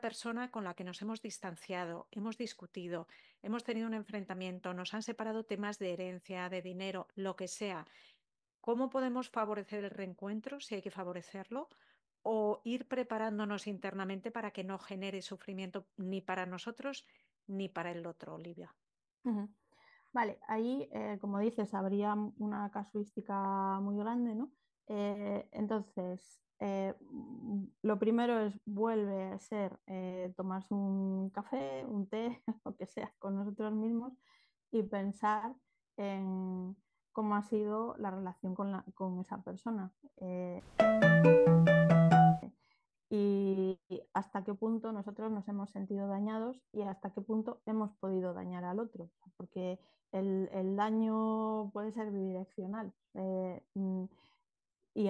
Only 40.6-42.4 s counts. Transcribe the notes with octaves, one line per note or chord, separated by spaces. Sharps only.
A3 E5
E3 D5
D4 B4
E3
E3 D5
E3 E5
E3 F#5